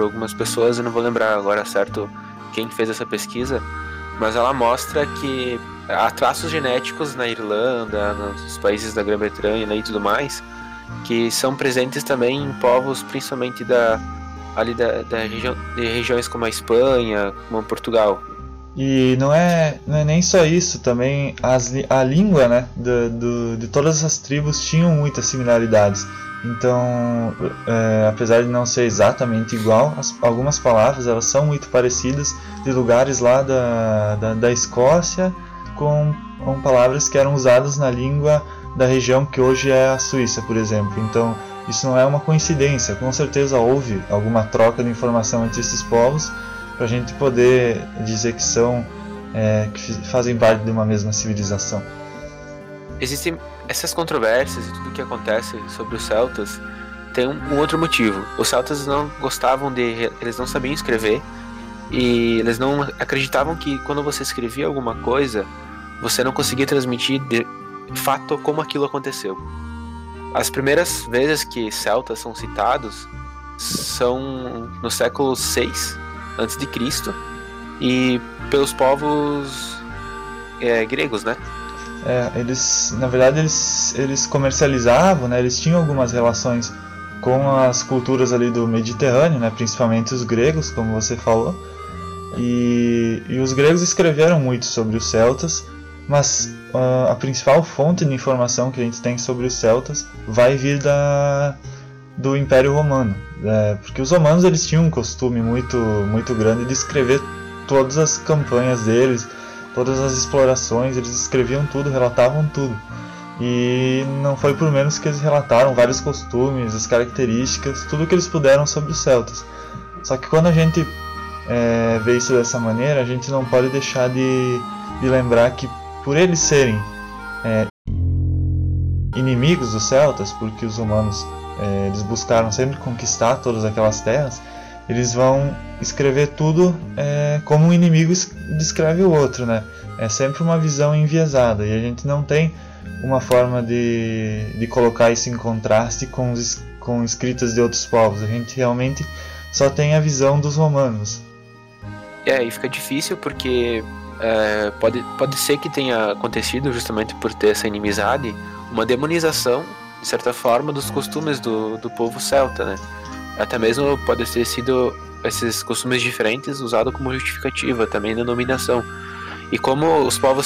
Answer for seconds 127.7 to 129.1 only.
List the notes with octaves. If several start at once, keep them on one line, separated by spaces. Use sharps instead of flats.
F1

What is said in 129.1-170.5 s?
inimigos dos celtas, porque os humanos é, eles buscaram sempre conquistar todas aquelas terras, eles vão escrever tudo é, como um inimigo descreve o outro, né? É sempre uma visão enviesada e a gente não tem uma forma de, de colocar isso em contraste com, os, com escritas de outros povos. A gente realmente só tem a visão dos romanos. É, e fica difícil porque é, pode, pode ser que tenha acontecido justamente por ter essa inimizade uma demonização, de certa forma, dos costumes do, do povo celta, né? Até mesmo pode ter sido esses costumes diferentes usados como justificativa também da nominação. E como os povos